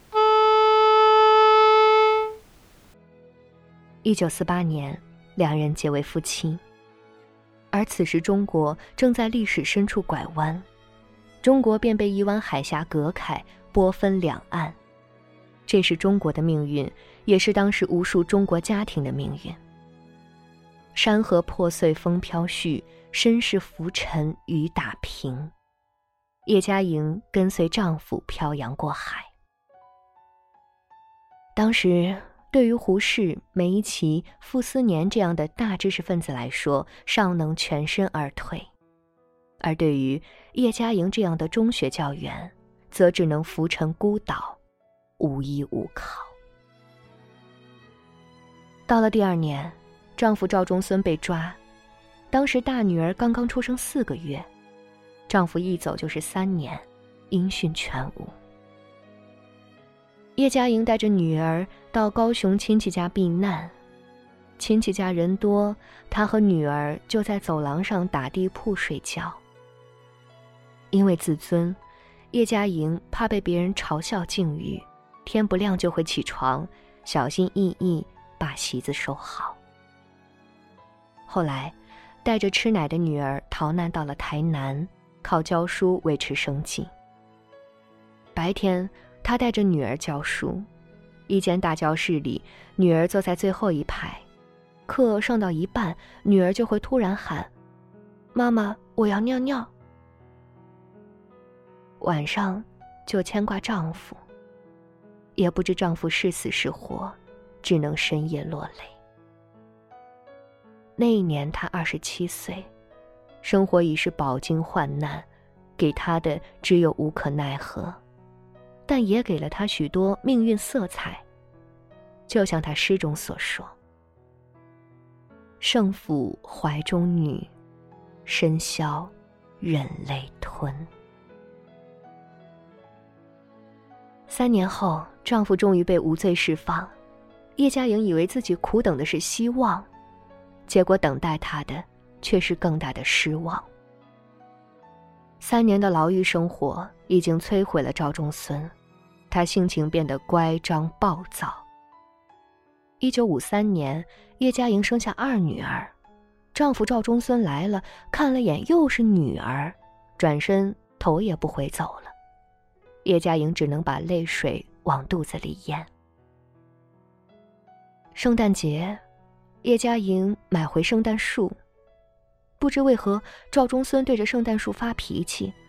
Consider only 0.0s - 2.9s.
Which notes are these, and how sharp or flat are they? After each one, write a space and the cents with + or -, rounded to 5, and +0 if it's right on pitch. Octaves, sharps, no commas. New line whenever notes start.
A4 -20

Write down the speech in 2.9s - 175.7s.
一九四八年，两人结为夫妻。而此时，中国正在历史深处拐弯，中国便被一湾海峡隔开，波分两岸。这是中国的命运，也是当时无数中国家庭的命运。山河破碎，风飘絮；身世浮沉，雨打萍。叶嘉莹跟随丈夫漂洋过海。当时。对于胡适、梅贻琦、傅斯年这样的大知识分子来说，尚能全身而退；而对于叶嘉莹这样的中学教员，则只能浮沉孤岛，无依无靠。到了第二年，丈夫赵中孙被抓，当时大女儿刚刚出生四个月，丈夫一走就是三年，音讯全无。叶嘉莹带着女儿到高雄亲戚家避难，亲戚家人多，他和女儿就在走廊上打地铺睡觉。因为自尊，叶嘉莹怕被别人嘲笑境遇，天不亮就会起床，小心翼翼把席子收好。后来，带着吃奶的女儿逃难到了台南，靠教书维持生计。白天。他带着女儿教书，一间大教室里，女儿坐在最后一排，课上到一半，女儿就会突然喊：“妈妈，我要尿尿。”晚上就牵挂丈夫，也不知丈夫是死是活，只能深夜落泪。那一年她二十七岁，生活已是饱经患难，给她的只有无可奈何。但也给了他许多命运色彩，就像他诗中所说：“圣父怀中女，深宵忍泪吞。”三年后，丈夫终于被无罪释放，叶嘉莹以为自己苦等的是希望，结果等待她的却是更大的失望。三年的牢狱生活已经摧毁了赵中孙。他性情变得乖张暴躁。一九五三年，叶嘉莹生下二女儿，丈夫赵中孙来了，看了眼又是女儿，转身头也不回走了。叶嘉莹只能把泪水往肚子里咽。圣诞节，叶嘉莹买回圣诞树，不知为何赵中孙对着圣诞树发脾气，